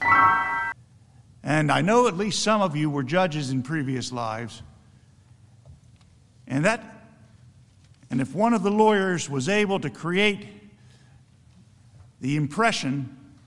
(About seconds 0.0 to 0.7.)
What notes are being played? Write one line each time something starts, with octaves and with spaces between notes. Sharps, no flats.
A#5 C#6 E6 G6 B6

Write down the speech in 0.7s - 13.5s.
and I know at least some of you were judges in previous lives, and that and if one of the lawyers was able to create the impression